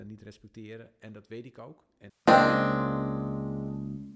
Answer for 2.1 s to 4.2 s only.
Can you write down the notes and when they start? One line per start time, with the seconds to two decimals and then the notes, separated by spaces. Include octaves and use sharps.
2.27 C#2 G#3 A#3 C4 D4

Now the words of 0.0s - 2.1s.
niet respecteren. En dat weet ik ook. En